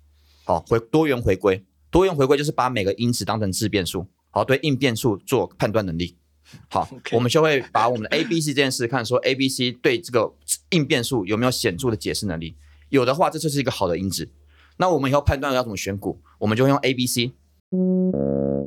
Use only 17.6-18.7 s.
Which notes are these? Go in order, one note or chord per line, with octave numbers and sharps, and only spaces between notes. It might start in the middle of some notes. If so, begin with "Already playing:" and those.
F#3
C#2